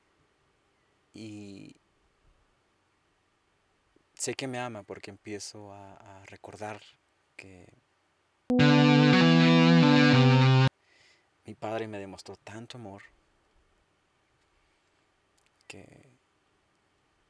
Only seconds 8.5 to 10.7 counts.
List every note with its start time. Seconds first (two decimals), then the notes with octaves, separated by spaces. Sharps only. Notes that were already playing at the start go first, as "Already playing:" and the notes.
Already playing: B3
8.60 D3
9.13 F#3
9.21 E3
9.82 D3
10.13 C3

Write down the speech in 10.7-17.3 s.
mi padre me demostró tanto amor que